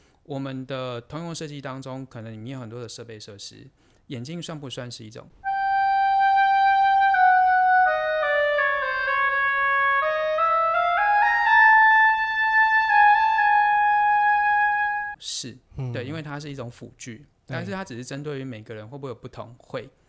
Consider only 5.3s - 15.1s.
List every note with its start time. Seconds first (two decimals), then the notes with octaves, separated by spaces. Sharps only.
5.46 G5
7.14 F#5
7.86 D#5
8.22 D5
8.58 C#5
8.83 C5
9.07 C#5
9.30 C#5
10.02 D#5
10.38 E5
10.74 F5
10.98 G#5
11.22 A#5
11.46 A5
12.90 G#5
13.14 A5
13.38 G#5